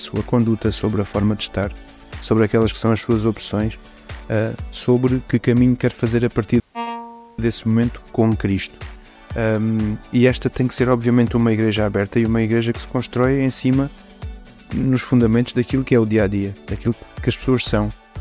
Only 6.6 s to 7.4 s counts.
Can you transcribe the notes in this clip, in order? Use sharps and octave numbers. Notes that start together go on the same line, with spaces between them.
A#3